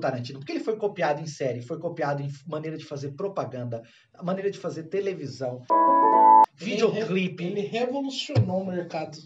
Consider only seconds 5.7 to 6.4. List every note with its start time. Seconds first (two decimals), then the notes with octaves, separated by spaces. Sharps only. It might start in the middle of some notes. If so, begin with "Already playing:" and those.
Already playing: G#3 D#4 E4 B4 C#5
5.87 C#4
6.02 A4
6.12 A3 B4